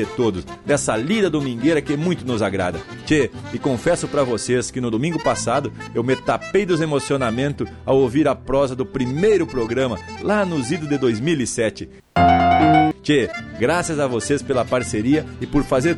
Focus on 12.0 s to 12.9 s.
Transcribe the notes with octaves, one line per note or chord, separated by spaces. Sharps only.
F2 F5
F#5
F5
F#5
D#3 F5
F#5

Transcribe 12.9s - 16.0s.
Tchê, graças a vocês pela parceria e por fazer